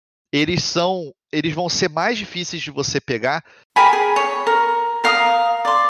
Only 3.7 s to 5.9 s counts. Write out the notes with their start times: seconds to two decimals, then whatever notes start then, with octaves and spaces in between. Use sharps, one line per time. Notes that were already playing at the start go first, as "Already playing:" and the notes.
3.76 G4 A#4 G#5 B5
3.93 G#4
4.16 C#5
4.47 A#4
5.04 A#4 F5 A#5 D#6
5.65 D5 C6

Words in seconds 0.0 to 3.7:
Eles são, eles vão ser mais difíceis de você pegar